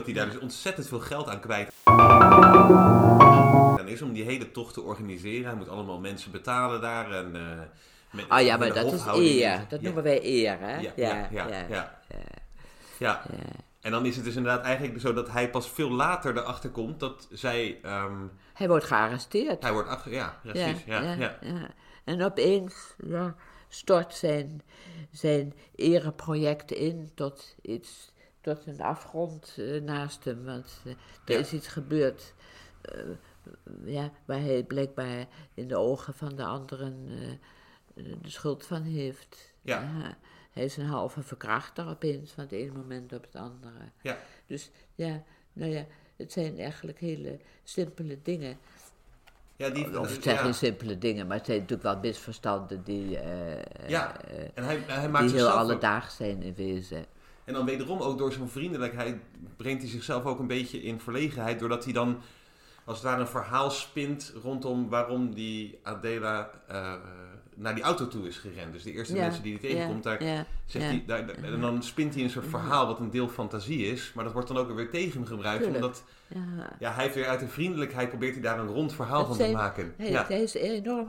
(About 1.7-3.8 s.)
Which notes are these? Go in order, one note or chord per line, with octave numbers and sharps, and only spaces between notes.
A#2 C#6
D6
A#2
D6
F#3 E6
D6
F#3
E6
F#3 D6
F#3
A#2
A#2
C#3 C#6
C#3
C#3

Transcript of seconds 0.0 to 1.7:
hij daar dus ontzettend veel geld aan kwijt